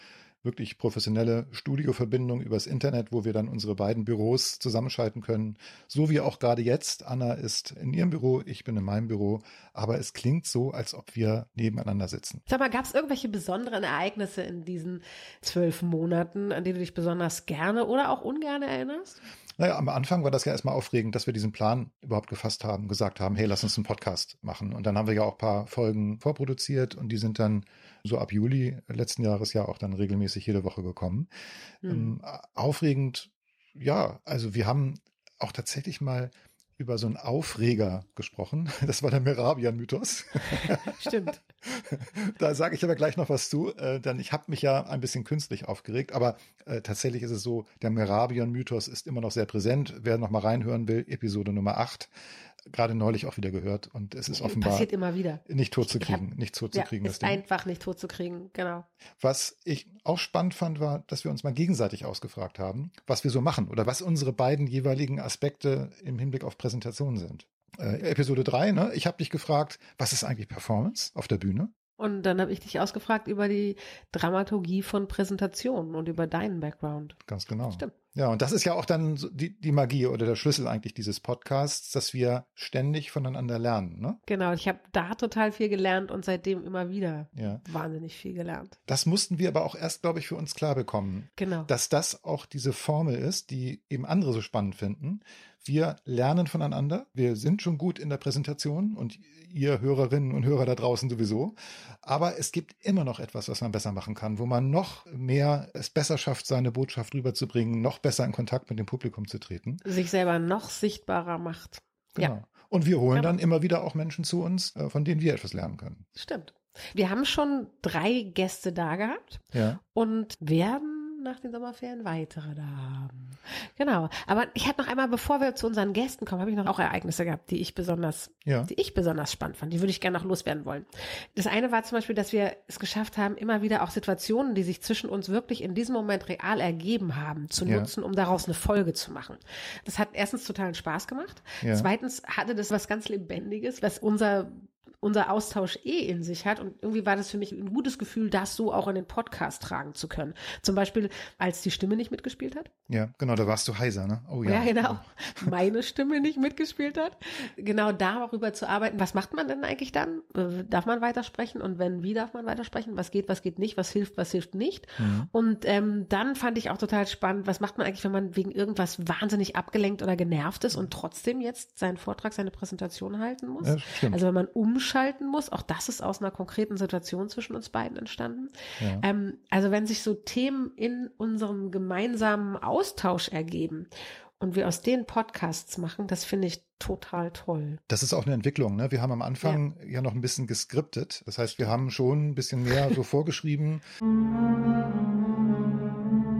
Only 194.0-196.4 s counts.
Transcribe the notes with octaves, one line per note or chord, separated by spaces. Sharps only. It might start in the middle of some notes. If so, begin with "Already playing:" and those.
Already playing: D2 C#3 A3
A#3
A#3
G#3
A3
G#3
G#3
D#2 C#3 A3